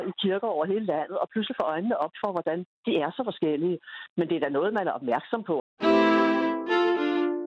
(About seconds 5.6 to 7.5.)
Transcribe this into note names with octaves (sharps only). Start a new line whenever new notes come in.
E3 A3 C4 E4 G4
F4 A4
D4 F4